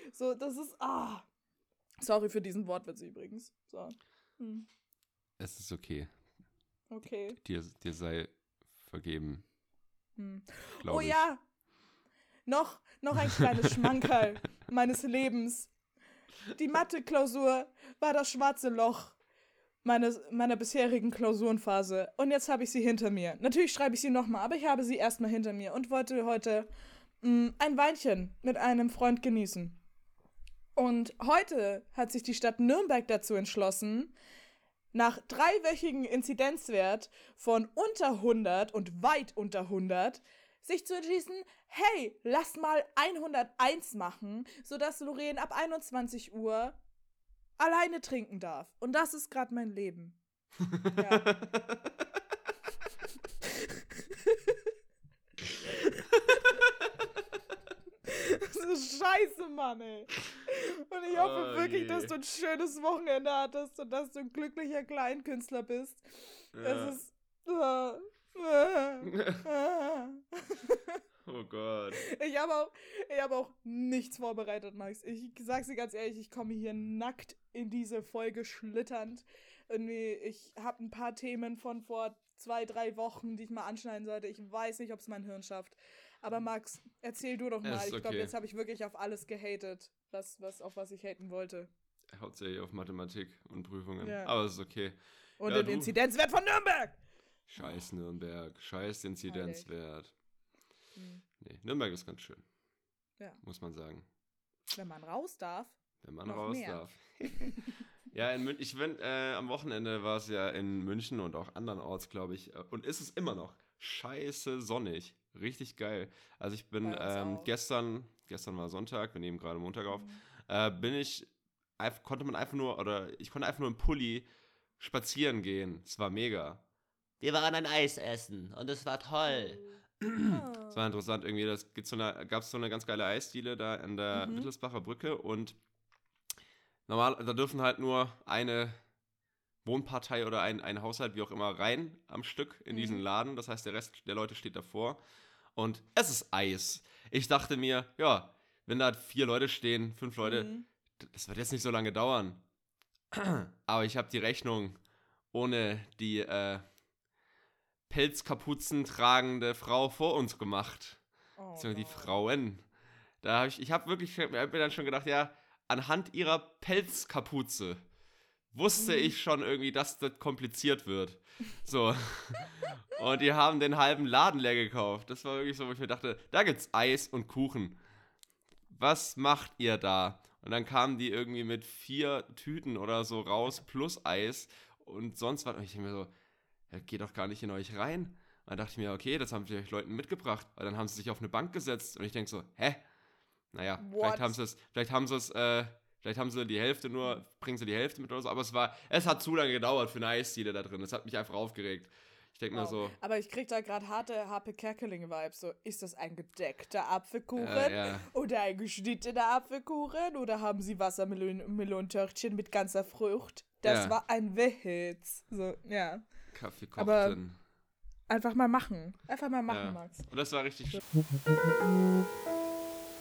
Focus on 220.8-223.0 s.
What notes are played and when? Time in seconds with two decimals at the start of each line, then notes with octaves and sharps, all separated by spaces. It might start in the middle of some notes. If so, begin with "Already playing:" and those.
220.93 D#3
221.10 C#3
221.26 D#3 A#4
221.37 B4
221.43 E3
221.48 A#4
221.60 F#3 G#4
222.26 E4